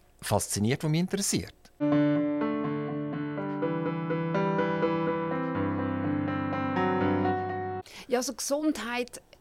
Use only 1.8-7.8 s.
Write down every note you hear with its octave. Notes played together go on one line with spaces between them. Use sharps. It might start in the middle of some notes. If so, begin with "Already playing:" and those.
Already playing: D3 D4
D3
D3
A3
D3
D3
D3
G3
E3
E3
E3
G3
E3
E3
E3
C4
G2
C4
D3
C4
C4
F#3
G2
F#4
F#4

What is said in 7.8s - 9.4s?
Ja, also Gesundheit